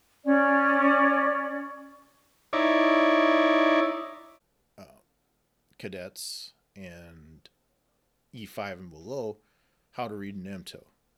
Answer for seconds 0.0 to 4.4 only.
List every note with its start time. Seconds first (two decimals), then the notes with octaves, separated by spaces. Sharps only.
0.24 C#4 D5
2.53 D#4 E4 C#5 D5